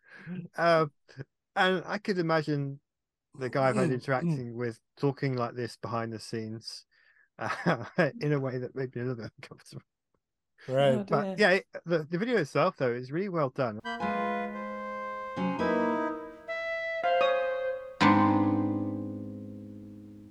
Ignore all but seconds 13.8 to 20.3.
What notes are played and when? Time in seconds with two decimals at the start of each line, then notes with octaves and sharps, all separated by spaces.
13.85 A#3 B5 G6
14.00 G#3 F4 B4 G#5
14.54 C5
15.36 C3 F#3 C#4
15.59 A#3 D#4 E4 B4
16.48 E5
17.04 C5 F5
17.21 C#5 D#6
18.01 G#2 B3 C4 D4